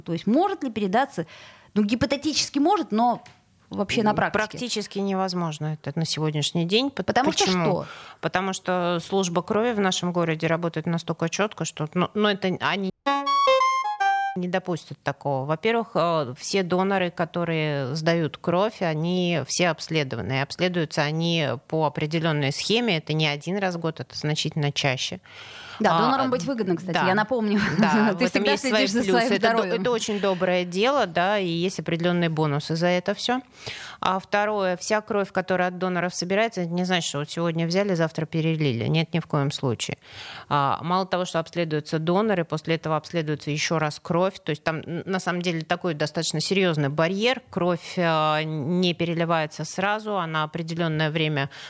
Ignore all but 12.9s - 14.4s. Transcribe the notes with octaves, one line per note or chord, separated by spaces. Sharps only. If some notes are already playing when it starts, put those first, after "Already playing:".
C#4
C#6
C5
C6
G#5
G5